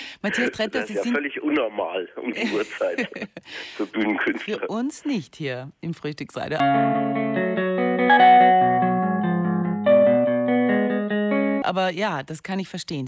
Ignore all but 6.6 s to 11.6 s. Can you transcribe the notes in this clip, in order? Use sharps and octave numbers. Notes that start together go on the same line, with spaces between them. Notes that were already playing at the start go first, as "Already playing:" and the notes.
Already playing: C#3 F5
A3
C#3
A3
F#3
F#3
B3
B3
G#5
F#3 F#5
F#3
B2
F#3
G#2
F3
G#2
G#2
B2 D5
B2
B2
B3
G#3
G#3
G#3
C#4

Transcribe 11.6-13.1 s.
Aber ja, das kann ich verstehen.